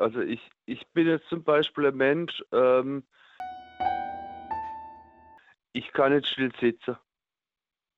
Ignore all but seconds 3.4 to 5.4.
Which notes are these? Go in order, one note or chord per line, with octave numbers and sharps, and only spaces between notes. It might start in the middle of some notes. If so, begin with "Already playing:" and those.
Already playing: F#5
F#5
G5
A5